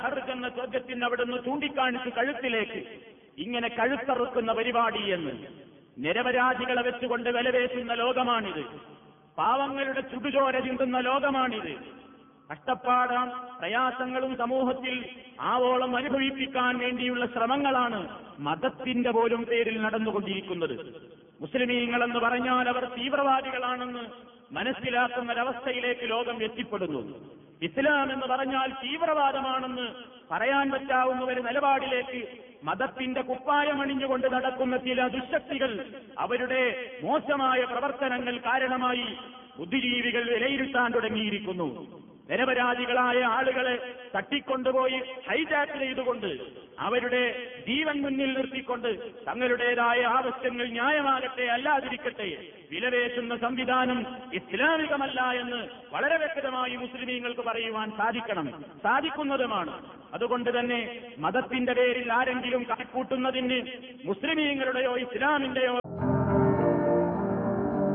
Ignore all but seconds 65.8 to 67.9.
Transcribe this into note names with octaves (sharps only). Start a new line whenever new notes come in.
F1
F2 C3 G3
F1
F2 C3 G3
G2
F3 A#3 D4
G2
F3 A#3 D4
A#1
A#2 G3
A#1
A#2 G3
D2
D3 G3 D4